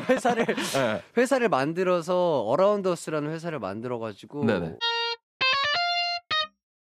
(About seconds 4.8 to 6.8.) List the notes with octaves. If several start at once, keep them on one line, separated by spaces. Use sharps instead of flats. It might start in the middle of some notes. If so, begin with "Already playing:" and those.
Already playing: A#4
C5
C#5
D5
F5
D#5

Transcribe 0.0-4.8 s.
회사를 네. 회사를 만들어서 어라운더스라는 회사를 만들어 가지고.